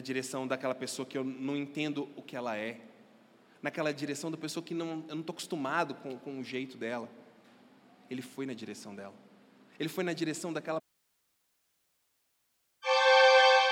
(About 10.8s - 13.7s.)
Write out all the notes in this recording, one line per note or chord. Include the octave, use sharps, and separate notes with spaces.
C5 G5 A5 C#6 D6 G6